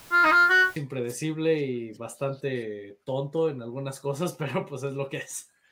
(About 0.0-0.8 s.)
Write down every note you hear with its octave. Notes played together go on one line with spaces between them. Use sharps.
F4
D#4
F4
F#4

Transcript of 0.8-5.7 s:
impredecible y bastante tonto en algunas cosas, pero pues es lo que es.